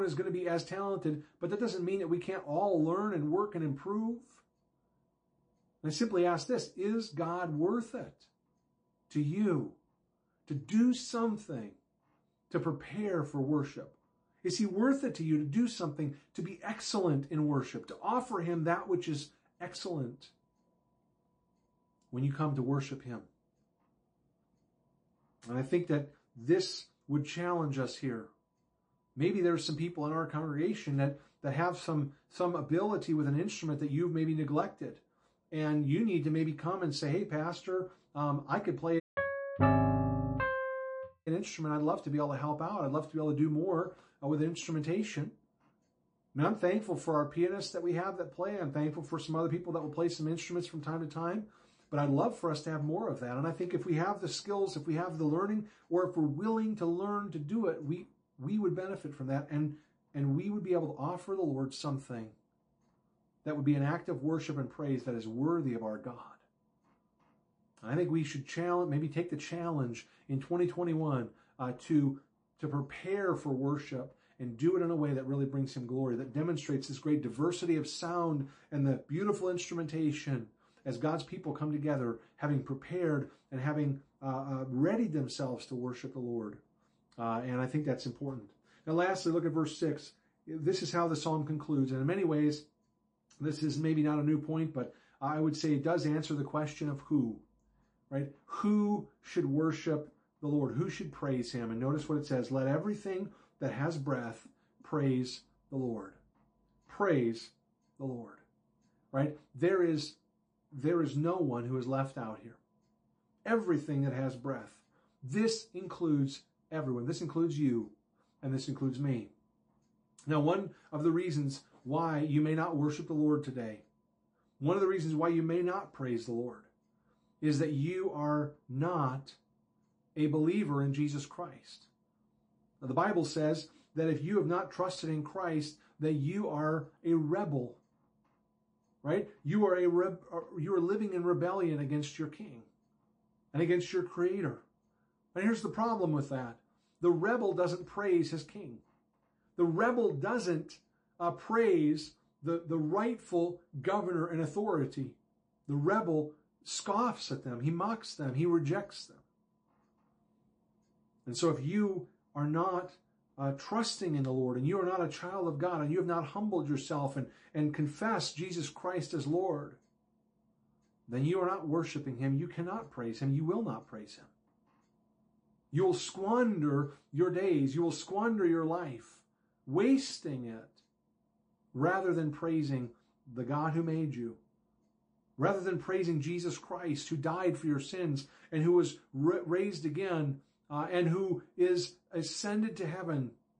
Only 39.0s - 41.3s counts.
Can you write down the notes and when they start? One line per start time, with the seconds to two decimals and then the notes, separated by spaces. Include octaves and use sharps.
39.17 C#5
39.59 G#1 C3 C#4 D5 E6
40.40 C5